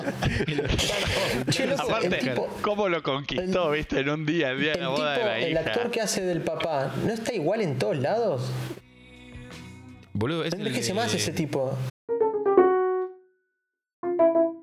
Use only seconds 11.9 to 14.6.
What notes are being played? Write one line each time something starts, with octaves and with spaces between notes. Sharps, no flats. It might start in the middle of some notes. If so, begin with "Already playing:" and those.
A#4
A4
G#4
G4
F#4
F4
E4
E4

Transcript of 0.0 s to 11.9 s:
Aparte, tipo- ¿cómo lo conquistó, viste? En un día, el día de El la boda tipo, de la el hija. actor que hace del papá, ¿no está igual en todos lados? Boludo, es el, envejece de- más ese tipo.